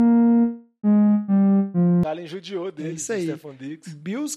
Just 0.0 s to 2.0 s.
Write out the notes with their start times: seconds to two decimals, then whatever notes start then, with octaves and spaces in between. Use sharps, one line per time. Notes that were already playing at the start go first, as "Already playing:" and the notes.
Already playing: A#3
0.83 G#3
1.28 G3
1.74 F3